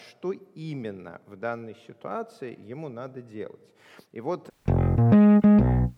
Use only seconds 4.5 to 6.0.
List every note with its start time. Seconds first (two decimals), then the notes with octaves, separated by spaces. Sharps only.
4.68 F1
4.98 A#2
5.12 G#3
5.44 G#3
5.59 B1